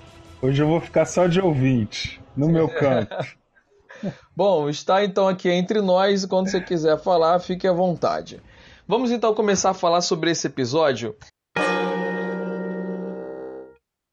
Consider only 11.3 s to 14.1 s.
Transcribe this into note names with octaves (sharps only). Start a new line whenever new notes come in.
C2 F3 F#3 D4 A#4 B4 G#5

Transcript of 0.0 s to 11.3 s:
Hoje eu vou ficar só de ouvinte, no meu canto. Bom, está então aqui entre nós e quando você quiser falar, fique à vontade. Vamos então começar a falar sobre esse episódio.